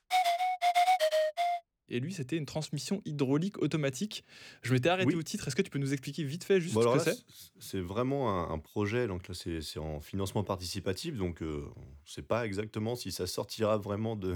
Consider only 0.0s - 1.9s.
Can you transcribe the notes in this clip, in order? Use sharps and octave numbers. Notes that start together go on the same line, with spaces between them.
F#5
F5
F#5
F5
F5
F#5
D#5
D#5
F5